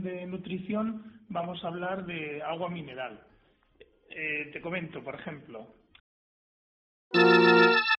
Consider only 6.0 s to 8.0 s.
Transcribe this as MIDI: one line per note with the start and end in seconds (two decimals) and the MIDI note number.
7.14 7.66 53
7.14 7.76 58
7.14 7.76 66
7.14 7.76 70
7.14 7.95 81
7.14 7.95 88
7.14 7.95 93